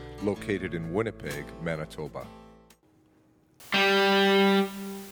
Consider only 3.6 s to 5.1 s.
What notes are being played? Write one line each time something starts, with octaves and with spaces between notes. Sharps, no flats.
G3